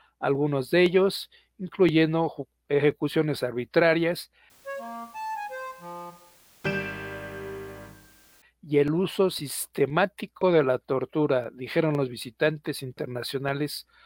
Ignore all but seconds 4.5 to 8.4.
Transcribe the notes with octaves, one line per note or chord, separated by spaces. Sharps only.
C#5
A#3
A5
G#5
C5
F3
G#1 G3 G6 D7 E7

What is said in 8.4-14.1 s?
y el uso sistemático de la tortura, dijeron los visitantes internacionales